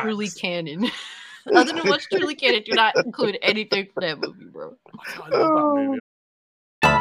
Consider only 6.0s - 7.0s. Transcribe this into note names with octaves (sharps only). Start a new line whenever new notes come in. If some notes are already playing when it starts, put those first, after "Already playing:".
D2 F3 E5 A5 B5